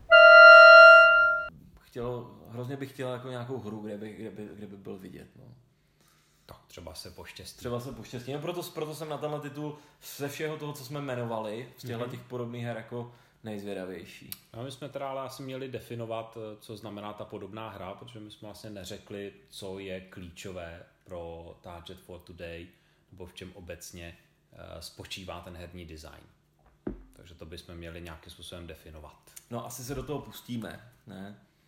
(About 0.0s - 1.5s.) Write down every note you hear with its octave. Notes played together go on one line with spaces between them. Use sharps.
D#5 E5 F6